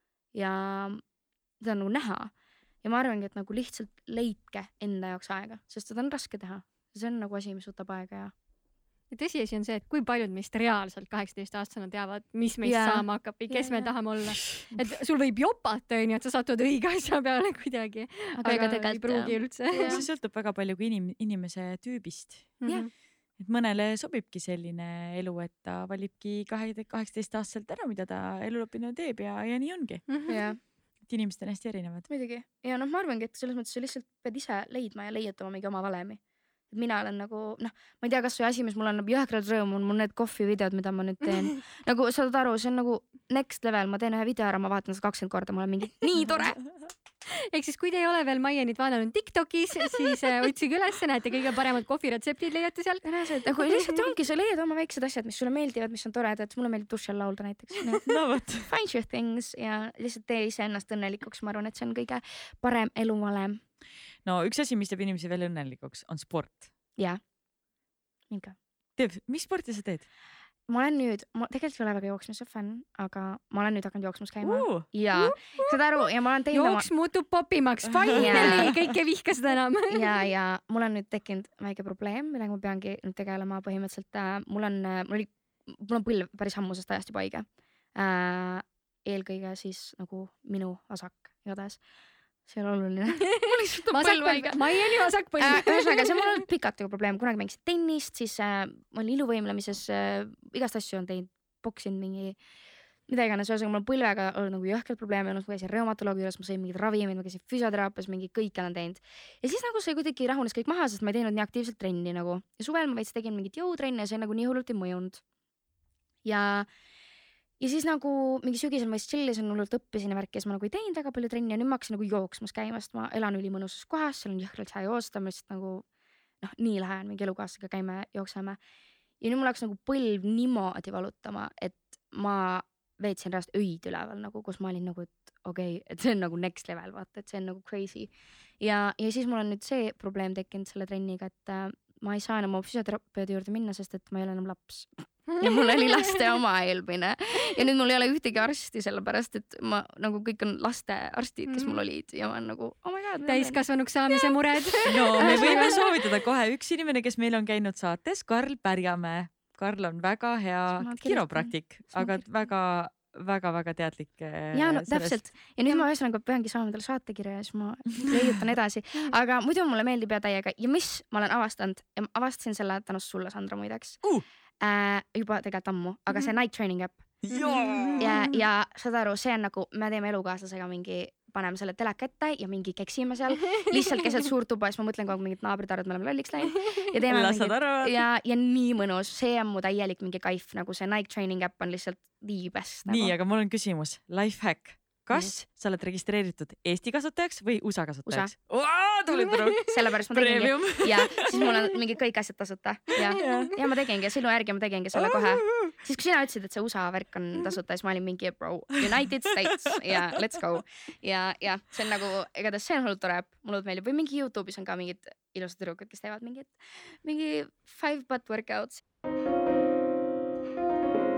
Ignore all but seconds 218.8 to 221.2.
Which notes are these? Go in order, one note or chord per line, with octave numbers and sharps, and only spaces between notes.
C4 D#4
C#4 F4
C4 D#4
F4
D#4
C#4
G#3 C4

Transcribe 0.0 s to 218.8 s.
ja seda on nagu näha ja ma arvangi, et nagu lihtsalt leidke enda jaoks aega, sest seda on raske teha. see on nagu asi, mis võtab aega ja tõsiasi on see, et kui paljud meist reaalselt kaheksateist-aastasena teavad, mis meist Jaa. saama hakkab või kes Jaa. me tahame olla. et sul võib jopata, onju, et sa satud õige asja peale kuidagi, aga ega aga ei pruugi üldse. Jah. see sõltub väga palju ka inim-, inimese tüübist. Jah. et mõnele sobibki selline elu, et ta valibki kahe, kaheksateist aastaselt ära, mida ta elulõpuni teeb ja, ja nii ongi. jah, et inimesed on hästi erinevad. muidugi ja noh, ma arvangi, et selles mõttes sa lihtsalt pead ise leidma ja leiutama mingi oma valemi. Et mina olen nagu noh, ma ei tea, kasvõi asi, mis mulle annab jõhkrat rõõmu, on mul need kohvi videod, mida ma nüüd teen. nagu saad aru, see on nagu next level, ma teen ühe video ära, ma vaatan seda kakskümmend korda, ma olen mingi nii tore. ehk siis, kui te ei ole veel Maienit vaadanud Tiktokis, siis äh, otsige ülesse, näete kõige paremad kohviretseptid leiate sealt. nagu lihtsalt ongi, sa leiad oma väiksed asjad, mis sulle meeldivad, mis on toredad, mulle meeldib duši all laulda näiteks. no vot, Find your things ja lihtsalt tee iseennast õnnelikuks, ma arvan, et see on kõige parem eluvalem. No üks asi, mis teeb inimesi veel õnnelikuks, on sport. ja, minge. teeb, mis sporti sa teed ma olen nüüd, ma tegelikult ei ole väga jooksmise fänn, aga ma olen nüüd hakanud jooksmas käima uh,? ja saad aru ja ma olen teinud oma jooks muutub popimaks, finally, kõik ei vihka seda enam. ja, ja mul on nüüd tekkinud väike probleem, millega ma peangi nüüd tegelema põhimõtteliselt äh,. mul on, mul oli mul on põlv päris ammusest ajast juba haige äh,. eelkõige siis nagu minu vasak igatahes, see ei ole oluline. mul lihtsalt on põlv haige, Maieni vasakpõlv äh,. ühesõnaga, see on mul olnud pikalt nagu probleem, kunagi mängisin tennist, siis äh, ma olin iluvõimlemises äh,, igast asju on teinud, poksinud mingi, mida iganes, ühesõnaga mul on põlvega olnud nagu jõhkralt probleeme olnud, ma käisin reumatoloogi juures, ma sõin mingeid ravimeid, ma käisin füsioteraapias, mingi kõike olen teinud. ja siis nagu see kuidagi rahunes kõik maha, sest ma ei teinud nii aktiivselt trenni nagu ja suvel ma veits tegin mingit jõutrenne ja see nagu nii hullult ei mõjunud. ja, ja siis nagu mingi sügisel ma siis tšillisin hullult õppisin ja värki ja siis ma nagu ei teinud väga palju trenni ja nüüd ma hakkasin nagu jooksmas käima, sest ma elan ülimõnusas kohas, seal on jõhkralt hea joosta, ma lihtsalt nagu noh, nii lahe on mingi elukaaslasega käime, jookseme. ja nüüd mul hakkas nagu põlv niimoodi valutama, et ma veetsin reaalselt öid üleval nagu, kus ma olin nagu, et okei okay,, et see on nagu next level, vaata, et see on nagu crazy. ja, ja siis mul on nüüd see probleem tekkinud selle trenniga, et äh, ma ei saa enam oma füsioterapeudi juurde minna, sest et ma ei ole enam laps. Ja mul oli laste oma eelmine ja nüüd mul ei ole ühtegi arsti, sellepärast et ma nagu kõik on lastearstid, kes mul olid ja ma olen nagu oh my god. täiskasvanuks saamise mured. no me võime soovitada kohe üks inimene, kes meil on käinud saates, Karl Pärjamäe. Karl on väga hea kiropraktik, aga väga, väga-väga teadlik. äh, ja no täpselt ja nüüd ma ühesõnaga peangi saama talle saatekirja ja siis ma leiutan edasi, aga muidu mulle meeldib ja täiega ja mis ma olen avastanud ja ma avastasin selle tänu sulle, Sandra muideks Uh!. Äh, juba tegelikult ammu, aga see night training äpp ja, ja saad aru, see on nagu, me teeme elukaaslasega mingi, paneme selle teleka ette ja mingi keksime seal lihtsalt keset suurt tuba, siis ma mõtlen kogu aeg mingid naabrid arvavad, me oleme lolliks läinud ja teeme arvavad. ja, ja nii mõnus, see on mu täielik mingi kaif, nagu see night training äpp on lihtsalt the best nii, nagu.. aga mul on küsimus, life hack. Kas sa oled registreeritud Eesti kasutajaks või USA kasutajaks? tubli tüdruk. sellepärast ma tegingi. Premium. ja siis mul on mingi kõik asjad tasuta. Ja, ja ma tegingi ja sinu järgi ma tegingi selle kohe. siis kui sina ütlesid, et see USA värk on tasuta, siis ma olin mingi bro, United States. Ja let's go. ja, ja see on nagu, igatahes see on hullult tore mulle meeldib. Või mingi Youtube'is on ka mingid ilusad tüdrukud, kes teevad mingit, mingi five butt workouts.